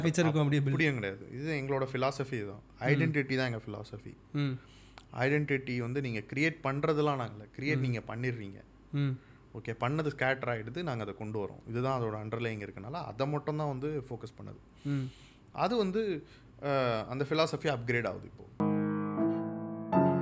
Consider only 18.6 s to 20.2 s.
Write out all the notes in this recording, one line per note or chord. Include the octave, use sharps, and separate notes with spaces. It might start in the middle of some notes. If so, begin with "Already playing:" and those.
Already playing: G#2 D#3 B5
A2 E3
F#2 C#3 F3 A5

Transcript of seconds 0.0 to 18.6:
ஃபீச்சருக்கும் அப்படியே. அப்படியும் கிடையாது. இது எங்களோட ஃபிலாசபி தான் ஐடென்டிட்டி தான் எங்கள் ஃபிலாசபி ஐடென்டிட்டி வந்து நீங்கள் கிரியேட் பண்ணுறதுலாம் நாங்கள் கிரியேட் நீங்கள் பண்ணிடுறீங்க. ஓகே பண்ணது ஸ்கேட்டர் ஆகிடுது நாங்கள் அதை கொண்டு வரோம். இதுதான் அதோட அண்டர்லைங் இருக்கனால அதை மட்டும் தான் வந்து ஃபோக்கஸ் பண்ணுது. அது வந்து அந்த ஃபிலாசபி அப்கிரேட் ஆகுது இப்போ.